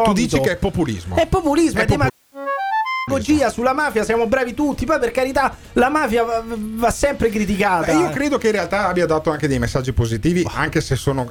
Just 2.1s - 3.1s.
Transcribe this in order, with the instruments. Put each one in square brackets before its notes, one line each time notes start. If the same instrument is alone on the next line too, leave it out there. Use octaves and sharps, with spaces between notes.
[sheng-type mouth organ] C#4
C#5
G5
A5
C6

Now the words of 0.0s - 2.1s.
vomito. dici che è populismo. È populismo, è, È populismo.